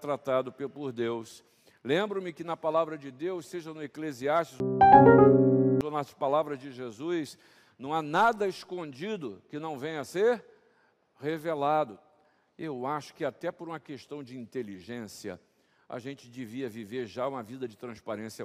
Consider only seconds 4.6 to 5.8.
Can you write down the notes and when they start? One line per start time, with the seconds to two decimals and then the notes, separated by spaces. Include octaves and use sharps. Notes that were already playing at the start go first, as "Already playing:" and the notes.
Already playing: C3 G3
4.81 G5
4.92 C3 G3 C#4 G#5
5.06 A#4
5.18 G#4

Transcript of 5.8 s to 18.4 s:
ou nas palavras de Jesus, não há nada escondido que não venha a ser revelado. Eu acho que até por uma questão de inteligência, a gente devia viver já uma vida de transparência